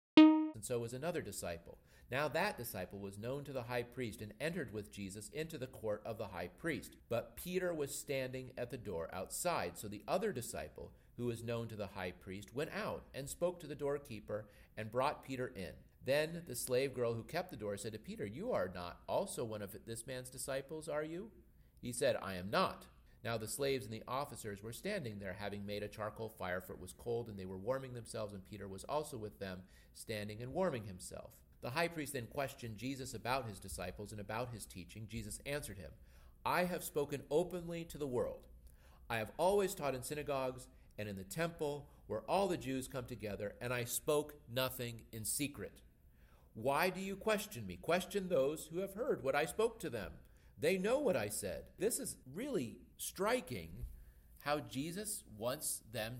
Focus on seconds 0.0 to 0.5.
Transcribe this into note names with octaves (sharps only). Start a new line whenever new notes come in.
D#4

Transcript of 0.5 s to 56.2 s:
and so was another disciple. Now, that disciple was known to the high priest and entered with Jesus into the court of the high priest. But Peter was standing at the door outside. So the other disciple, who was known to the high priest, went out and spoke to the doorkeeper and brought Peter in. Then the slave girl who kept the door said to Peter, You are not also one of this man's disciples, are you? He said, I am not. Now the slaves and the officers were standing there, having made a charcoal fire, for it was cold, and they were warming themselves, and Peter was also with them, standing and warming himself. The high priest then questioned Jesus about his disciples and about his teaching. Jesus answered him, I have spoken openly to the world. I have always taught in synagogues and in the temple where all the Jews come together, and I spoke nothing in secret. Why do you question me? Question those who have heard what I spoke to them. They know what I said. This is really striking how Jesus wants them